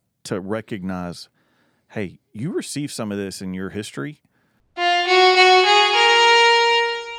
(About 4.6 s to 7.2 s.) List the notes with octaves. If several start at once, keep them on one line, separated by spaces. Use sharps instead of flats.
F4
F#4
F#4
G#4
A#4